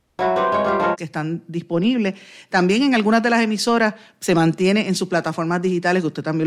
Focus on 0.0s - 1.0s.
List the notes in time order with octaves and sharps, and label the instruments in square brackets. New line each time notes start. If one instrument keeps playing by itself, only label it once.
[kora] F#3 E4 F#4
C4 G4 B4
G#3 C#5
G3 F4 G4
F3 G#3 A#4 C#5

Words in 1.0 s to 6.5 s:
que están disponibles. También en algunas de las emisoras se mantiene en sus plataformas digitales, que usted también